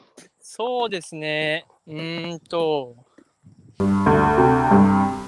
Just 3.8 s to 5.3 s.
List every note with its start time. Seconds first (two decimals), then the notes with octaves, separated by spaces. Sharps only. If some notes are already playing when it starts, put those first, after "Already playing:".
Already playing: G2
4.06 D2
4.38 C3
4.71 G2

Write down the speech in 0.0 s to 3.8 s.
そうですね。うーんと、